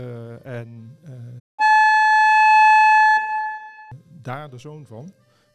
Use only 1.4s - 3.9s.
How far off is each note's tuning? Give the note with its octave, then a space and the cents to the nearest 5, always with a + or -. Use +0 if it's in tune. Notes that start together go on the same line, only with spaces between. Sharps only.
A5 -35